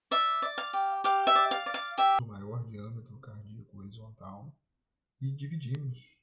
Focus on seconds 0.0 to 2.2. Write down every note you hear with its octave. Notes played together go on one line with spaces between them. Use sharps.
D5 E5
D5
F5
G4
G4 F5
E5
D5
F5
D5
F5
G4 E5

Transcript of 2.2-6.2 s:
o maior diâmetro cardíaco horizontal e dividimos